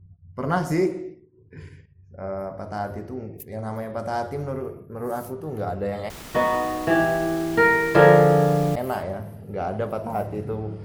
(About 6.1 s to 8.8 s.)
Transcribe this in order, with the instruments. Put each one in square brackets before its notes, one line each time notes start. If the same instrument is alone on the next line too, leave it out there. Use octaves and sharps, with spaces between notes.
[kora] B3 D#4 F#4
E3 G4
A#4
D3 F3 G#4 A#4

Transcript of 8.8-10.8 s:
enak ya. Nggak ada patah hati itu